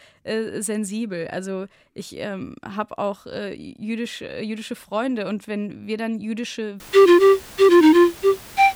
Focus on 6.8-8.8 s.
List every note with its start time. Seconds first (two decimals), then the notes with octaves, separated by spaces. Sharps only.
6.94 G4
7.07 F4
7.20 G4
7.59 G4
7.70 F4
7.82 D#4
7.94 F4
8.23 G4
8.57 G5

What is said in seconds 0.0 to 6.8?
äh, sensibel. Also ich ähm, habe auch äh, jüdisch, äh, jüdische Freunde und wenn wir dann jüdische